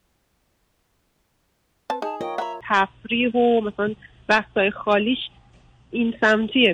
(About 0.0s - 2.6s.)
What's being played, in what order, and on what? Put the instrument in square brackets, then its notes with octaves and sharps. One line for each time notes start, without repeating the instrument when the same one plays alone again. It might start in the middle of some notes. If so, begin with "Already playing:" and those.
[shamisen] C4 A5 [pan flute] B4
[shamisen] D#4 [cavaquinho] G#4 [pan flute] A5
[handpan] F4 A#4 C#5 [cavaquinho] D#5 [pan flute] G5
[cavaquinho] E5 [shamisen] F#5 B5 [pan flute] A#5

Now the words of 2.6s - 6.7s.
تفریح و مثلا وقتای خالیش این سمتیه